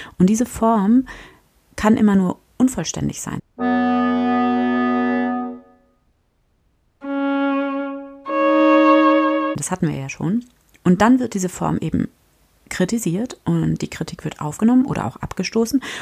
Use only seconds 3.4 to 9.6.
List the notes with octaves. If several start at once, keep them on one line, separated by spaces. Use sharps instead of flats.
F#2 B3
C#4
D#4 C#5